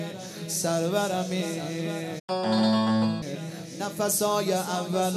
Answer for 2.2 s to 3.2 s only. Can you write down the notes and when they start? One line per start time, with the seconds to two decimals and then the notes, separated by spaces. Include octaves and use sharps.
2.29 F#3
2.44 A2
2.52 E4
2.58 A2
2.63 E4
2.73 A3
2.87 A2
3.02 E3